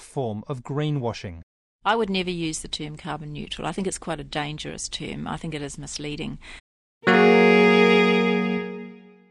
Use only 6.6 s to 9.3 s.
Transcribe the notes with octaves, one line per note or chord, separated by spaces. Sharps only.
F#3 A#3 F#4 G#4 A#4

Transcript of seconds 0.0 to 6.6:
form of greenwashing. I would never use the term carbon neutral. I think it's quite a dangerous term. I think it is misleading